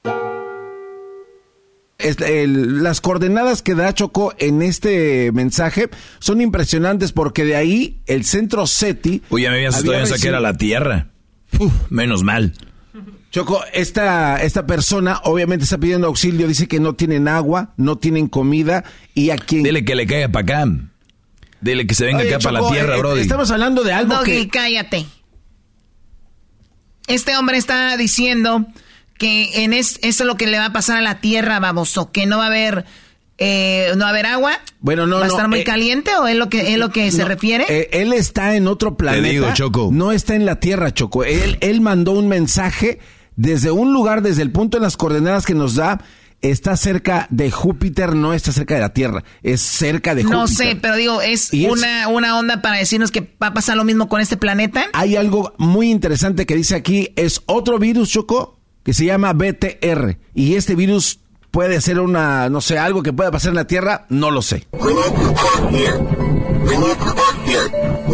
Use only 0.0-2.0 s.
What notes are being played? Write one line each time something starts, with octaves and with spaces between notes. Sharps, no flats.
G4 A#4 D5 F5 F#5 G#5